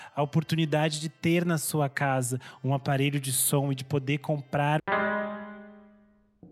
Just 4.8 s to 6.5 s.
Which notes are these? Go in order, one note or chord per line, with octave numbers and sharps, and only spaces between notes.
G3 G#3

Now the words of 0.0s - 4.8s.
a oportunidade de ter na sua casa um aparelho de som e de poder comprar